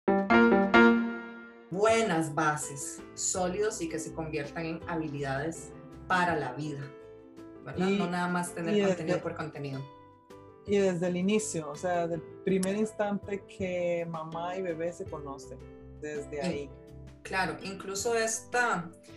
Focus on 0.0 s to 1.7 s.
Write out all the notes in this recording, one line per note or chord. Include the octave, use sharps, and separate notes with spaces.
G3
A#3 F4 A#4
G3
A#3 F4 A#4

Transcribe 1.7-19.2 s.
buenas bases, sólidos y que se conviertan en habilidades para la vida, no nada más tener contenido por contenido. Y desde el inicio, o sea, del primer instante que mamá y bebé se conocen, desde ahí. Claro, incluso esta,